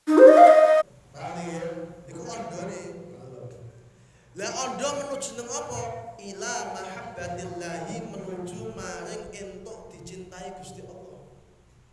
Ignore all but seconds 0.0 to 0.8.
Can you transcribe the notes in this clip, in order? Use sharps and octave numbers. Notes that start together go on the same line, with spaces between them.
D#4
C5
D#5
F5
D#5